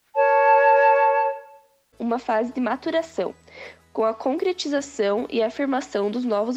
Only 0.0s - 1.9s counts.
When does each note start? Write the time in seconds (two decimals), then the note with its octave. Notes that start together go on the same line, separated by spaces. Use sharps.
0.15 A#4 C#5 A5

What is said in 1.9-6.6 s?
uma fase de maturação, com a concretização e afirmação dos novos